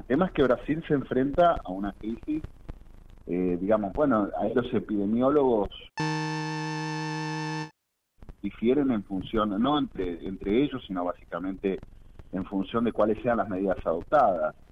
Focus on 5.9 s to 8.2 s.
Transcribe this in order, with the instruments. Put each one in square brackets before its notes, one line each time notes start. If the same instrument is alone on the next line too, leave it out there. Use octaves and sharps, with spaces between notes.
[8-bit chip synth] D#3 A5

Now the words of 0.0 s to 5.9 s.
El tema es que Brasil se enfrenta a una crisis, eh, digamos, bueno, a los epidemiólogos